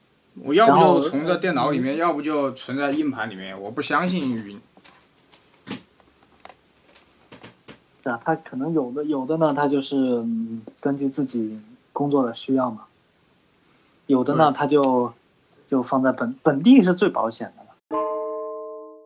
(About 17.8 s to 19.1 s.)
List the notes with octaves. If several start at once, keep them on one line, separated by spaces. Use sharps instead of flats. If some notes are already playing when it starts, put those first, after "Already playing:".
D#4 A4 D#5 A5 C6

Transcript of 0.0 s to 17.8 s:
我要不就存在电脑里面，要不就存在硬盘里面。我不相信云。是啊，他可能有的有的呢，他就是根据自己工作的需要嘛。有的呢，他就就放在本本地是最保险的了。